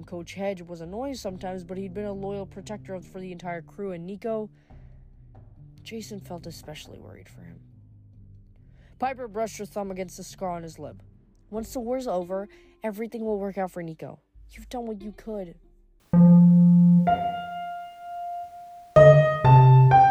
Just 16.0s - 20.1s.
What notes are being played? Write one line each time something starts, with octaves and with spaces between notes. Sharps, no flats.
F3
F5
D3 D#5
C3 A5
G5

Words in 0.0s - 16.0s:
Coach Hedge was annoying sometimes, but he'd been a loyal protector for the entire crew, and Nico. Jason felt especially worried for him. Piper brushed her thumb against the scar on his lip. Once the war's over, everything will work out for Nico. You've done what you could,